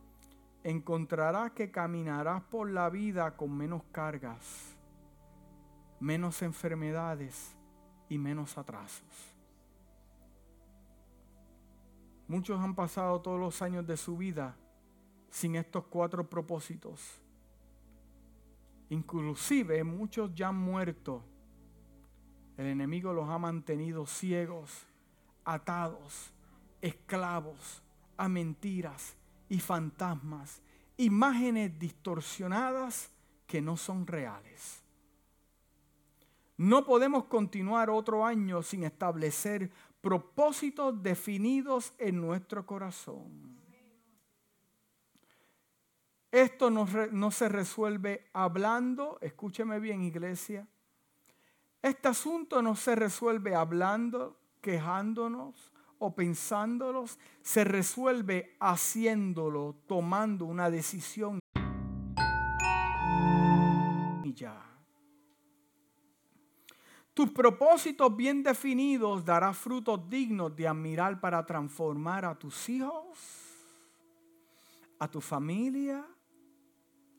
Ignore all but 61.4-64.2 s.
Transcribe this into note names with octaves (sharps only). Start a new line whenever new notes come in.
C2 G2 B2
C2 A#2 C#3 A5 F#6
F#4 A#5 D#7
D3 F3 A5